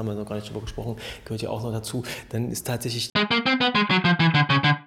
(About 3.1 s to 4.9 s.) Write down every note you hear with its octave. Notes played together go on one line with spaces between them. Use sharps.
G#3
A#3
C4
B3
G#3
F#3
F3
E3
D3
C#3
D3